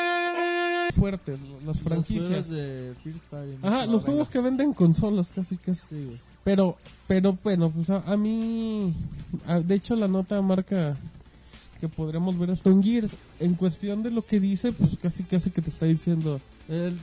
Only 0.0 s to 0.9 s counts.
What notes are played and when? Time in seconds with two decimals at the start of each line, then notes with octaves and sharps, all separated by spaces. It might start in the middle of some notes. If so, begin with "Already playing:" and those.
Already playing: F4
0.36 F4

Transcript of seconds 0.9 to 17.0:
fuertes, las Los franquicias. juegos de First. ¿no? Ajá, No, los venga. juegos que venden consolas, casi, casi. Sí. Pero, pero bueno, pues a, a mí, a- de hecho la nota marca que podríamos ver hasta un Gears. En cuestión de lo que dice, pues casi casi que te está diciendo, El-